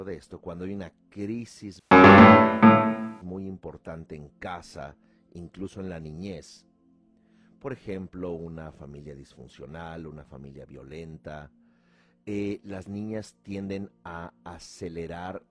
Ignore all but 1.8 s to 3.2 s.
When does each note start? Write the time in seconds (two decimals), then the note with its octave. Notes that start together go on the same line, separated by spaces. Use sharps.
1.91 F#2
2.04 G2
2.18 A2
2.63 A2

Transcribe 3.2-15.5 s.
muy importante en casa, incluso en la niñez, por ejemplo, una familia disfuncional, una familia violenta, eh, las niñas tienden a acelerar